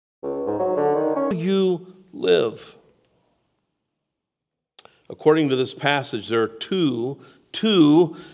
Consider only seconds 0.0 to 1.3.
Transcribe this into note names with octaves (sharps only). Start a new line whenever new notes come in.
C#2
G#2
F#3
D3
D#3
C#4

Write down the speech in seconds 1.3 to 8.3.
you live. According to this passage, there are two, two